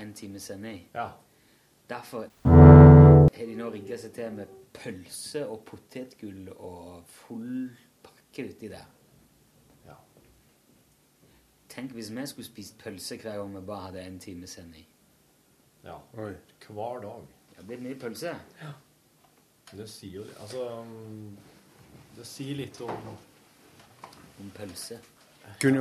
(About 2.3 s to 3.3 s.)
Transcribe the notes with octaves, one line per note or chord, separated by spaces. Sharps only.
E2 D3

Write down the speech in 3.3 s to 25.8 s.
har de nå rigga seg til med pølse og potetgull og full pakke uti der. Ja. Tenk hvis vi skulle spist pølse hver gang vi bare hadde én time sending. Ja. Hver dag. Det blir mye pølse. Ja. Det sier jo Altså Det sier litt om Om pølse. Kunne